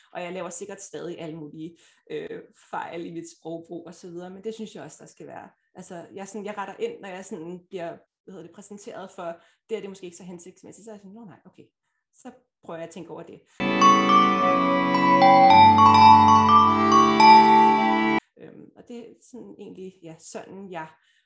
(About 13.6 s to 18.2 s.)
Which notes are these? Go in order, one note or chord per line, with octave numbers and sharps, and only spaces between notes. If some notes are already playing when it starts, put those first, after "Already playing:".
Already playing: C#3 G3 B3 E4 A4
C#6
D6
C#3 F#3 B3 E4
B5
G5
G2 D3 A3 A5
C#6
B5
A5
B5
C#6
B5
D6
D3 A3 E4 G4
C#6
A5
D3 A3 E4 G4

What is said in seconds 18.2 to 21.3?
Øhm, og det er sådan egentlig, ja, sådan jeg